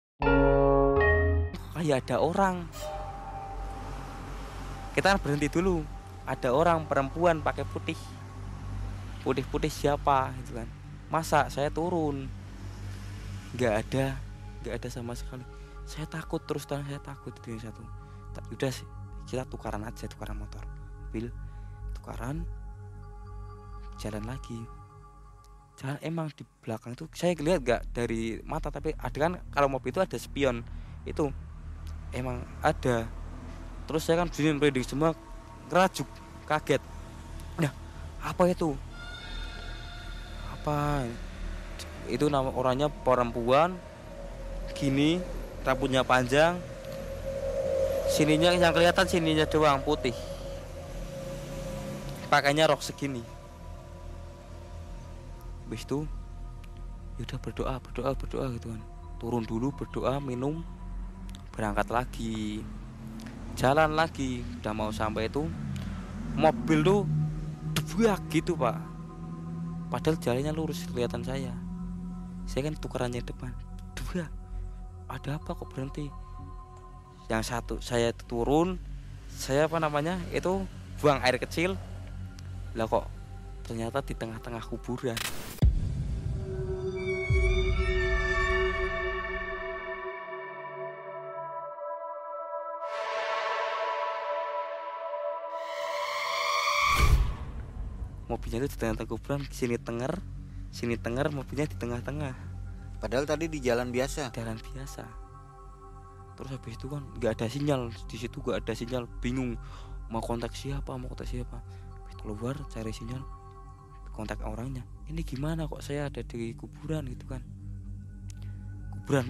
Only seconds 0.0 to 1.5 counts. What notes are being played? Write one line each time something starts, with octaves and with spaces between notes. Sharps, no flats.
F#1 C#3 C#4 A#4 A5
E2 G#4 D#5